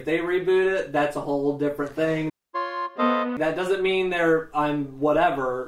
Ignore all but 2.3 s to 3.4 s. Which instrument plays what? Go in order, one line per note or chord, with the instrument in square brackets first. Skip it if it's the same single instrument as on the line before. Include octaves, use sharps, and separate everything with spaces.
[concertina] F4 C#5 C6
[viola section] B3 [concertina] A4 C5 F5 [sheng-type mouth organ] D#5